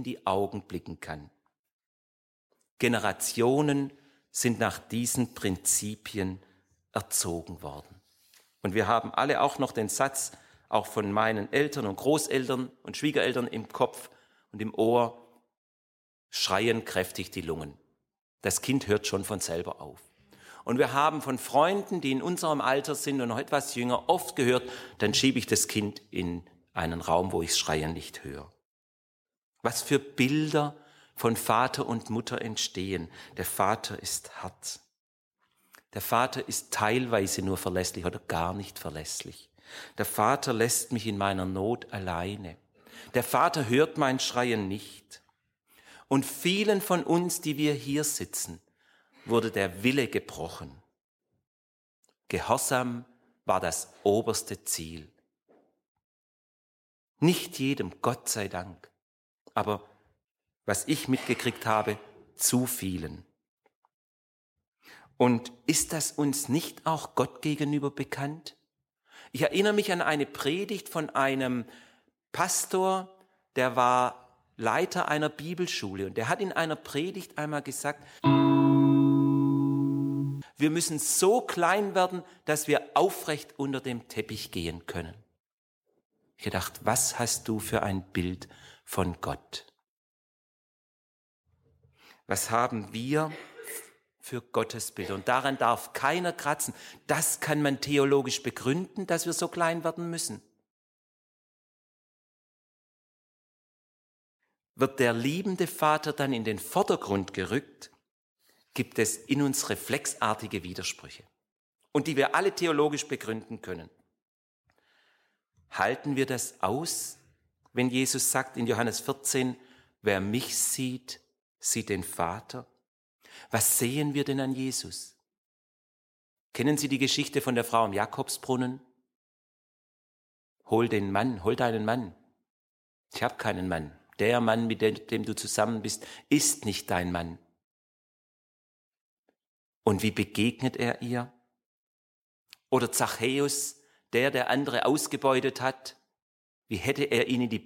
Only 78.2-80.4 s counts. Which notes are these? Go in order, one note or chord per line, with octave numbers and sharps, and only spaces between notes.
C#3 E4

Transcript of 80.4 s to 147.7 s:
wir müssen so klein werden, dass wir aufrecht unter dem Teppich gehen können. Ich gedacht, was hast du für ein Bild von Gott? Was haben wir für Gottesbilder? Und daran darf keiner kratzen. Das kann man theologisch begründen, dass wir so klein werden müssen. Wird der liebende Vater dann in den Vordergrund gerückt, gibt es in uns reflexartige Widersprüche. Und die wir alle theologisch begründen können. Halten wir das aus, wenn Jesus sagt in Johannes 14, wer mich sieht, sieht den Vater? Was sehen wir denn an Jesus? Kennen Sie die Geschichte von der Frau am Jakobsbrunnen? Hol den Mann, hol deinen Mann. Ich habe keinen Mann der Mann, mit dem du zusammen bist, ist nicht dein Mann. Und wie begegnet er ihr? Oder Zachäus, der der andere ausgebeutet hat, wie hätte er ihn in die